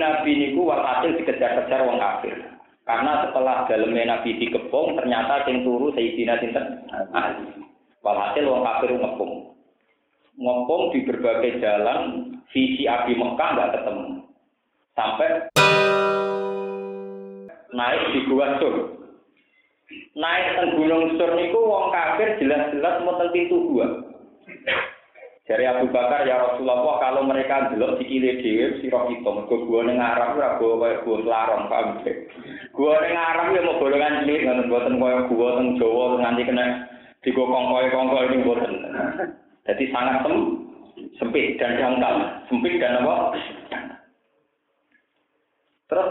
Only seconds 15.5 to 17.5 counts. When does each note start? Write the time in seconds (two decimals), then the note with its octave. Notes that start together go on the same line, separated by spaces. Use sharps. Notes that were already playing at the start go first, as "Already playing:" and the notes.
15.56 G3 B4 D#5